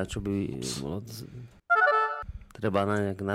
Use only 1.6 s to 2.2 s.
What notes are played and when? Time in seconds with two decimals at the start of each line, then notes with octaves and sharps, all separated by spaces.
1.70 F5
1.76 A4
1.81 F#5
1.86 D5
1.92 A4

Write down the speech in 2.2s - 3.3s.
treba na nejak... Na